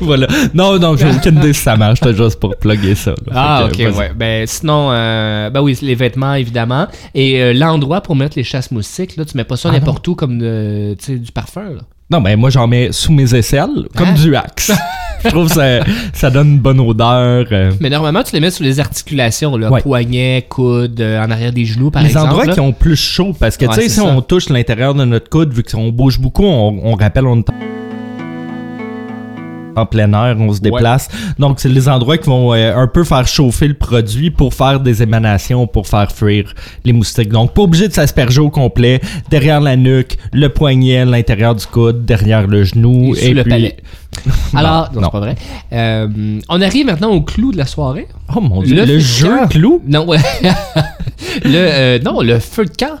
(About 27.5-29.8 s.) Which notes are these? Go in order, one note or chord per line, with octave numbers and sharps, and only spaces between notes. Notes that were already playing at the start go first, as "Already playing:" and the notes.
Already playing: A2 B3
A3
A2
E3
A2
A3
A2
E3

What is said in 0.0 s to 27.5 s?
voilà. Non, donc, j'ai aucune idée si ça marche. C'était juste pour plugger ça. là. Ah, que, ok, ouais. Ben, sinon, euh, ben oui, les vêtements, évidemment. Et euh, l'endroit pour mettre les chasse-moustiques, là, tu mets pas ça Ah, n'importe où comme sais, du parfum, là. Non, ben, moi, j'en mets sous mes aisselles, comme Hein? du axe. Je trouve que ça, ça donne une bonne odeur. euh. Mais normalement, tu les mets sur les articulations, là. Ouais. Poignets, coudes, euh, en arrière des genoux, par les exemple. endroits là. qui ont plus chaud, parce que Ouais, tu sais, si ça. on touche l'intérieur de notre coude, vu qu'on bouge beaucoup, on, on rappelle on est